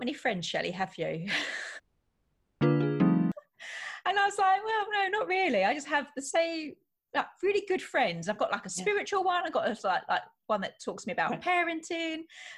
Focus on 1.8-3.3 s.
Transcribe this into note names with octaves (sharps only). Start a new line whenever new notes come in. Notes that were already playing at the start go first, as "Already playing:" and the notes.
D3 A#3 D4 F4 B4
F4 G#4
F3 G3 A3 C4 D#4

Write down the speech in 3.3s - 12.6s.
and I was like, "Well, no, not really. I just have the same like really good friends. I've got like a spiritual yeah. one. I've got a, like like one that talks to me about right. parenting.